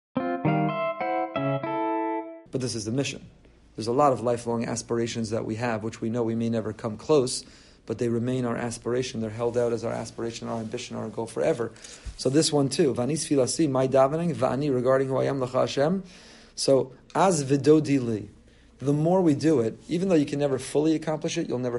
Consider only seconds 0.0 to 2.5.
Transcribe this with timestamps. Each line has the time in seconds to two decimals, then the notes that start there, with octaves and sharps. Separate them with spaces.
0.17 C4 F4
0.45 D#3 G3 F5
0.69 E5 C6
1.01 E4 C5 F#5
1.36 C#3 C#4 E5
1.63 E4 A4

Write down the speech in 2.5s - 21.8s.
But this is the mission. There's a lot of lifelong aspirations that we have, which we know we may never come close, but they remain our aspiration. They're held out as our aspiration, our ambition, our goal forever. So this one too, Vanis Filasi, my davening, Vani, regarding who I am, Lacha Hashem. So as vidodili, the more we do it, even though you can never fully accomplish it, you'll never